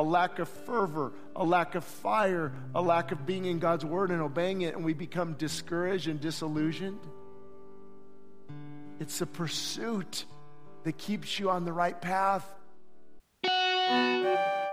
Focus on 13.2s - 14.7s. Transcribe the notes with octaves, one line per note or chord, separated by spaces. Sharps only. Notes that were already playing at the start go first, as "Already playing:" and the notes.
F#4 F#5
B3 A5
D5 G5